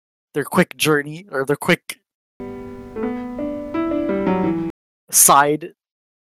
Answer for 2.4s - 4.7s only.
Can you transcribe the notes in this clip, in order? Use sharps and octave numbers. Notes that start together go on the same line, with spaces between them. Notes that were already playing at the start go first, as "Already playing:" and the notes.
Already playing: G3 B3
A3
B3
D4
E4
D4
G3
F#3
E3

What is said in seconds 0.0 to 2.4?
their quick journey or their quick